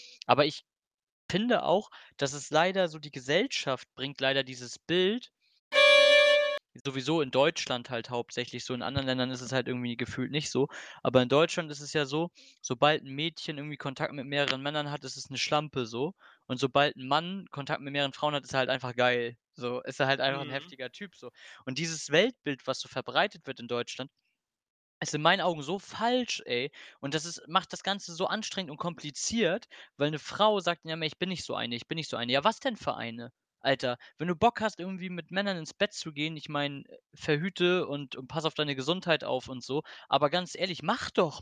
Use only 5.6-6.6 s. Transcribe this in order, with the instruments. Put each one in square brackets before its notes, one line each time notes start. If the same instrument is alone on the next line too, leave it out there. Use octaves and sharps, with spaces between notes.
[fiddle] C#5 D5